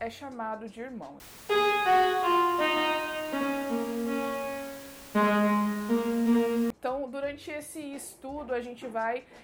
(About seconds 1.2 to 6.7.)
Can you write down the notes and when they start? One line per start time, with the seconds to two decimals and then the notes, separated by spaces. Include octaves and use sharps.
1.50 G#4
1.86 F#4
2.23 F4
2.60 D#4
3.33 C#4
3.70 A#3
4.07 C#4
5.15 G#3
5.89 A#3
6.26 A#3